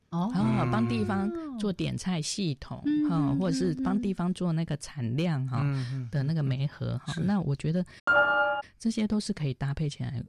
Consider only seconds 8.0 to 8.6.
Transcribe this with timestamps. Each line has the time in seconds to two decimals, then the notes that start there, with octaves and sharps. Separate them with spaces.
8.07 F6
8.12 D5
8.16 G#5